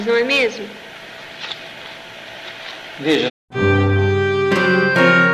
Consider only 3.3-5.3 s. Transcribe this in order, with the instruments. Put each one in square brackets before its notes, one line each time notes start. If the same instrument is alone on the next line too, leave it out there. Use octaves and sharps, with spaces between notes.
[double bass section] G2 C3 [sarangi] G4
[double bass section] C#3 [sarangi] G4
[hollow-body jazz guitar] F#3 G3 [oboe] C5
[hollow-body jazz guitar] F3 C4 [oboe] A#4 [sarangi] C#5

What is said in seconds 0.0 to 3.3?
não é mesmo? Veja,